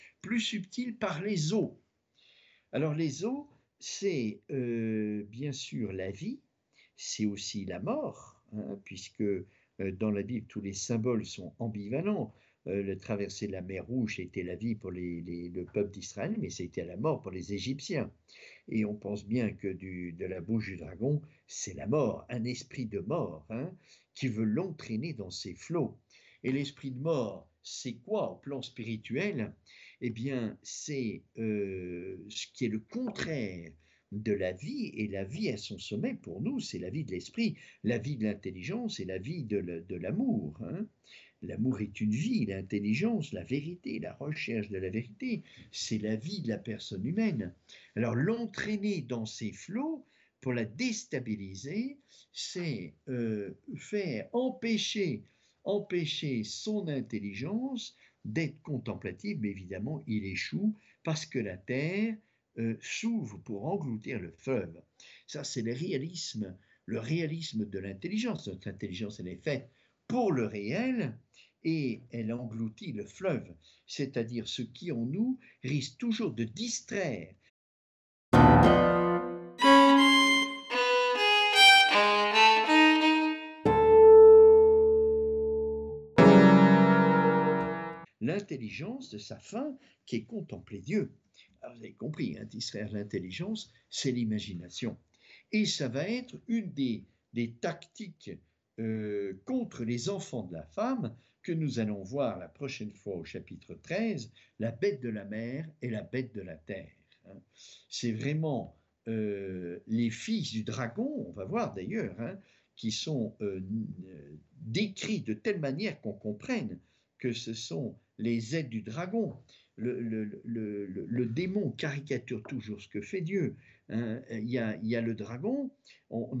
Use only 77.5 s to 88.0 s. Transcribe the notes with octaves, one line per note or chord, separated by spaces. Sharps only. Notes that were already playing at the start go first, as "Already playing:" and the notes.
A#1 D#2 B2 F3 B3 D4
F3 B3 F4 D5 D#5
C#4 B5
C6
B3
G#4
G5
G#3
A3
D#4
D#4
D2 A4
C#3 E3 F#3 G3 A#4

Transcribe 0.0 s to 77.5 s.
plus subtile par les eaux. Alors les eaux, c'est euh, bien sûr la vie, c'est aussi la mort, hein, puisque euh, dans la Bible tous les symboles sont ambivalents. Euh, le traverser la mer Rouge était la vie pour le peuple d'Israël, mais c'était la mort pour les Égyptiens. Et on pense bien que de la bouche du dragon, c'est la mort, un esprit de mort, hein, qui veut l'entraîner dans ses flots. Et l'esprit de mort, c'est quoi au plan spirituel? Eh bien, c'est euh, ce qui est le contraire de la vie, et la vie à son sommet pour nous, c'est la vie de l'esprit, la vie de l'intelligence et la vie de l'amour. Hein. L'amour est une vie, l'intelligence, la vérité, la recherche de la vérité, c'est la vie de la personne humaine. Alors l'entraîner dans ces flots, pour la déstabiliser, c'est euh, faire empêcher, empêcher son intelligence d'être contemplative, mais évidemment il échoue parce que la terre euh, s'ouvre pour engloutir le fleuve. Ça, c'est le réalisme, le réalisme de l'intelligence. Notre intelligence, elle est faite pour le réel et elle engloutit le fleuve, c'est-à-dire ce qui en nous risque toujours de distraire